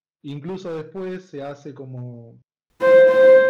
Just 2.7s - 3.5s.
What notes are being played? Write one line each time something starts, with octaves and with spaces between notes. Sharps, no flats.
C5
C5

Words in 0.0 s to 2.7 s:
Incluso después se hace como